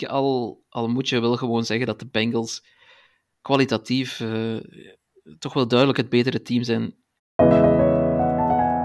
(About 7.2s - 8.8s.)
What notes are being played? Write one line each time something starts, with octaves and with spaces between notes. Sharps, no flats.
E2 C#3 E3 G#3 D#5
E5
D#5
C#5
F#5
A5
F#5
G#5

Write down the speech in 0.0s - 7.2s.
Al, al moet je wel gewoon zeggen dat de Bengals kwalitatief eh, toch wel duidelijk het betere team zijn